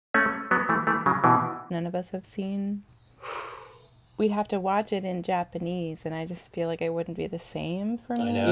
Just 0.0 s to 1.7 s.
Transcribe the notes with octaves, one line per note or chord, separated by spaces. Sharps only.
A3 C#4
F#3 B3
E3 A3
E3 A3
C#3 F#3
B2 E3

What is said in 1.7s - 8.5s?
none of us have seen, we'd have to watch it in Japanese, and I just feel like it wouldn't be the same for me. I know.